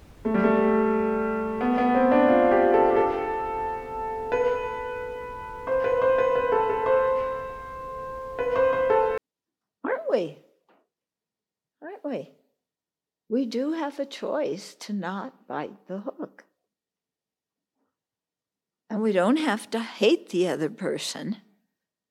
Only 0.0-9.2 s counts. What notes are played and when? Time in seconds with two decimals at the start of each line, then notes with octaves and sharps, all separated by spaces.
0.25 A3
0.34 G3
0.44 A3
1.61 B3
1.78 B3
1.95 C4
2.12 D4
2.28 F4
2.51 G4
2.74 A4
2.91 G4
2.96 A4
4.32 B4
5.67 C5
5.84 B4
6.02 C5
6.18 B4
6.35 B4
6.52 A4
6.69 A4
6.86 C5
8.39 B4
8.56 C5
8.73 C5
8.90 A4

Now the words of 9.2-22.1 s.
We? Aren't we? We do have a choice to not bite the hook. And we don't have to hate the other person